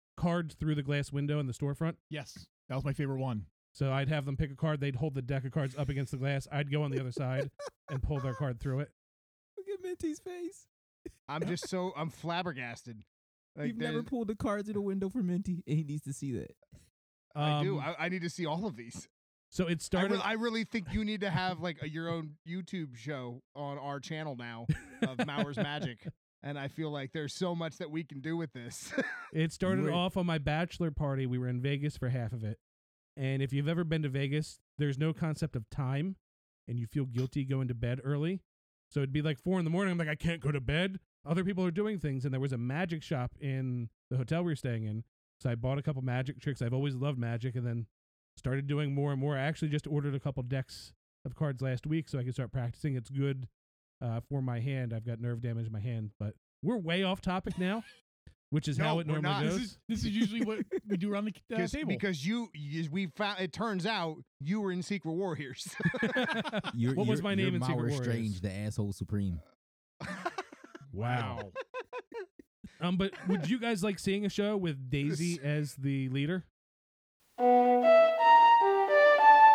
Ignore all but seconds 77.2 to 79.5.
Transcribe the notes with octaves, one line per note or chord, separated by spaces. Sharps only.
B3
E5
A#5
G4
D5
A5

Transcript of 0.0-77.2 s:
cards through the glass window in the storefront. Yes, that was my favorite one. So I'd have them pick a card. They'd hold the deck of cards up against the glass. I'd go on the other side and pull their card through it. Look at Minty's face. I'm just so I'm flabbergasted. Like, You've never pulled the cards in a window for Minty, and he needs to see that. I do. Um, I, I need to see all of these. so it I, started. re- I really think you need to have like a, your own YouTube show on our channel now of Mauer's Magic. And I feel like there's so much that we can do with this. It started Wait. off on my bachelor party. We were in Vegas for half of it. And if you've ever been to Vegas, there's no concept of time and you feel guilty going to bed early. So it'd be like four in the morning. I'm like, I can't go to bed. Other people are doing things. And there was a magic shop in the hotel we were staying in. So I bought a couple magic tricks. I've always loved magic and then started doing more and more. I actually just ordered a couple decks of cards last week so I could start practicing. It's good uh, for my hand. I've got nerve damage in my hand, but we're way off topic now. which is No, how it normally not. goes. This is this is usually what we do around the uh, table. because you, you we found it turns out you were in Secret Warriors. You're, What was you're- my name you're in Secret Mauer Warriors? Strange, the asshole supreme. wow. um, but would you guys like seeing a show with Daisy as the leader?